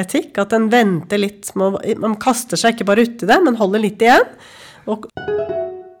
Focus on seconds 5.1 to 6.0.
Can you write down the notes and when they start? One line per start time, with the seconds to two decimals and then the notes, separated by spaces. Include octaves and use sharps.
5.17 F#5
5.28 G#4
5.38 E5
5.49 F#4